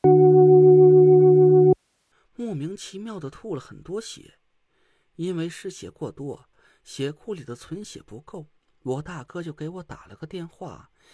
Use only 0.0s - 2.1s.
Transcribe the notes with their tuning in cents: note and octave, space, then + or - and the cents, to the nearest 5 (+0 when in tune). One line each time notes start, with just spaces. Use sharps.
D3 +40 F#4 +0